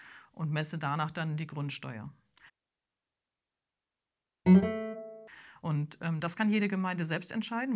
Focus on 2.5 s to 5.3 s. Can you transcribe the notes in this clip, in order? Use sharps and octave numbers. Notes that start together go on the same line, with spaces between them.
F#3
G3
A3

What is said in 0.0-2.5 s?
und messe danach dann die Grundsteuer.